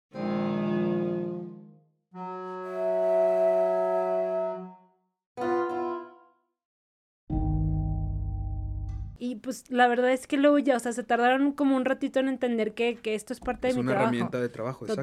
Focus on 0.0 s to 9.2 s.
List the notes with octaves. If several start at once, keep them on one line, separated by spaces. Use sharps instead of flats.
A#1 D#3 G#3 C4
F3
F#3
E5
B3 F4
E4 F4
G1 C2 D#3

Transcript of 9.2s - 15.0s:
Y pues la verdad es que luego ya, o sea, se tardaron como un ratito en entender que, que esto es parte Es de mi una trabajo. herramienta de trabajo, exacto.